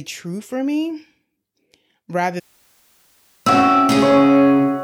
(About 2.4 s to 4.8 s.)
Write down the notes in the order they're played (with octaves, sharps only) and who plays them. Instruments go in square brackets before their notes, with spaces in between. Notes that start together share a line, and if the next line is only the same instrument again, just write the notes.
[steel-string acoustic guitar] C4 C#4 [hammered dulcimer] F#4 E5
[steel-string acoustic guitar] C#3 C#4 G#4
[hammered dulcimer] C#5